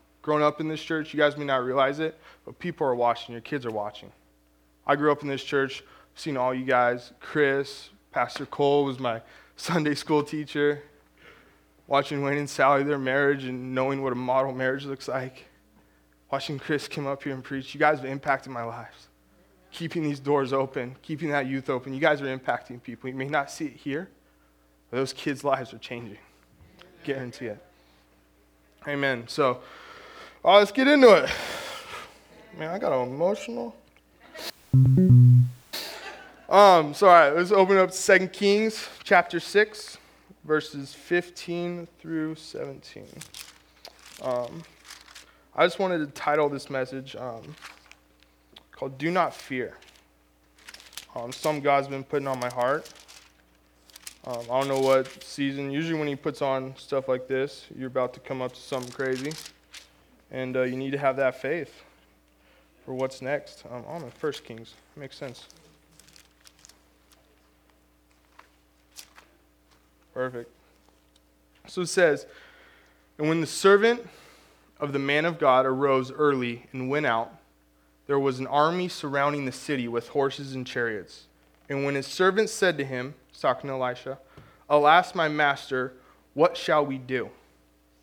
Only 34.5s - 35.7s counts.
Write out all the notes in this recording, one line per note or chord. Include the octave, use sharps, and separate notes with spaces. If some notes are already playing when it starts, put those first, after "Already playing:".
C3
C3
F#3
B2